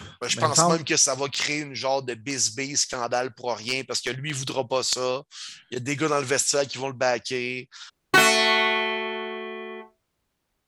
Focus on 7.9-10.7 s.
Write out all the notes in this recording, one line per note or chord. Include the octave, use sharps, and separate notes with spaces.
A3 F#4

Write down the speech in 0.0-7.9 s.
Ben, je Mais pense même que ça va créer une genre de bis-bis scandale pour rien parce que lui, il ne voudra pas ça. Il y a des gars dans le vestiaire qui vont le backer.